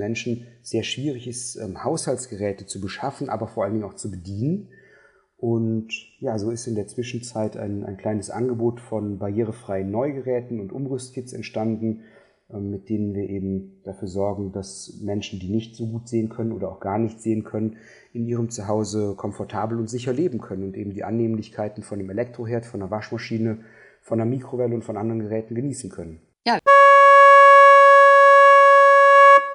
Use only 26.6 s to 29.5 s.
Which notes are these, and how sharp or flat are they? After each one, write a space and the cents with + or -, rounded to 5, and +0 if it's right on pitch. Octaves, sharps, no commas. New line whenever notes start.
C#5 +10